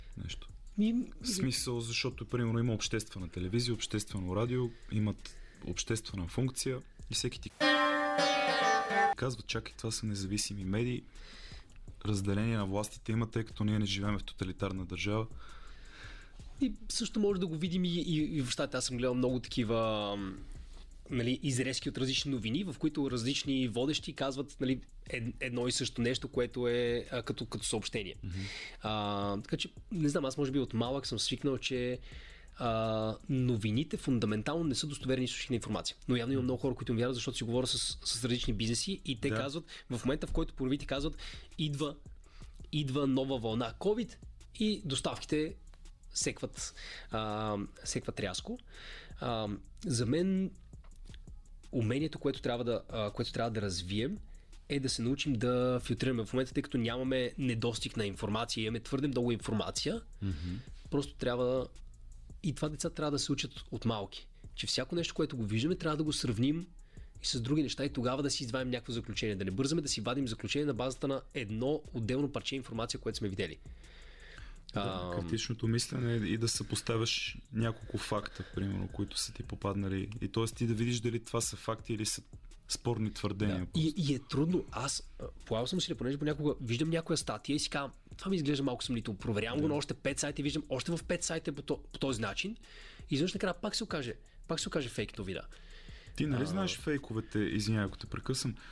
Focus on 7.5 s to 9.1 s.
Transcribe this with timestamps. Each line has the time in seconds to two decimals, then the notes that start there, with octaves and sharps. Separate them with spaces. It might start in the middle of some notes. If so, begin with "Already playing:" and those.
7.60 C4 D4
8.18 B3 C#4
8.47 A#3 C4
8.62 A3 B3
8.90 G3 A3